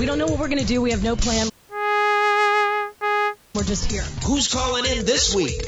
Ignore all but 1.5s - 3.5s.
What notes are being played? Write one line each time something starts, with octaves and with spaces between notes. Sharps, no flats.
G#4
G#4